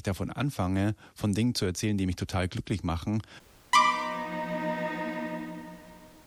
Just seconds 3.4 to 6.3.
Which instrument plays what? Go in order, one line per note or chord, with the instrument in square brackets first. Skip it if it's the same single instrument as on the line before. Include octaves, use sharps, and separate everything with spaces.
[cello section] F3 B3 D#4 [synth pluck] B5 C6 D6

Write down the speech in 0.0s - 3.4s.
davon anfange, von Dingen zu erzählen, die mich total glücklich machen,